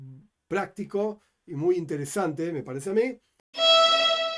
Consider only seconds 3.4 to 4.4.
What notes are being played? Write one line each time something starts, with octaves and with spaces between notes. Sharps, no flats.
E5